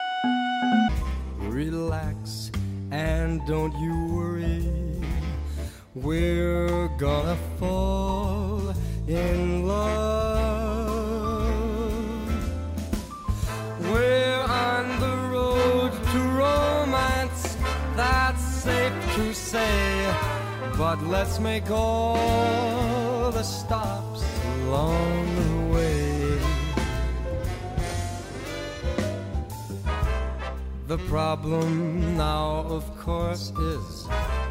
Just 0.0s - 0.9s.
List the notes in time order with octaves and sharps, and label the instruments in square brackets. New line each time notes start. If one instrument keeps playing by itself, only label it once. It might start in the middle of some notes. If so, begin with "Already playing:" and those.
Already playing: [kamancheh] F#5
[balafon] B3
B3
A3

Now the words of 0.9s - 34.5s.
Relax and don't you worry. We're gonna fall in love. We're on the road to romance, that's safe to say. But let's make all the stops along the way. The problem now, of course, is